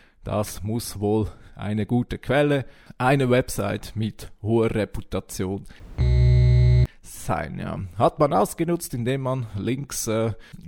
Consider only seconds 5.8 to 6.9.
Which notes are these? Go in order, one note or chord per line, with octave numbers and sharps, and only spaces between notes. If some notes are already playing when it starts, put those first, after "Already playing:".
C2 B2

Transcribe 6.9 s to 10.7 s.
sein. Ja. Hat man ausgenutzt, indem man Links äh,